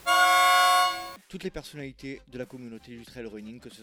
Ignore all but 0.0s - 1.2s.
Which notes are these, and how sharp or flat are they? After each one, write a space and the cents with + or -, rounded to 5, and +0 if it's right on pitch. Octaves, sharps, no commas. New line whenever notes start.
E4 +30 C#5 -15 F#5 -40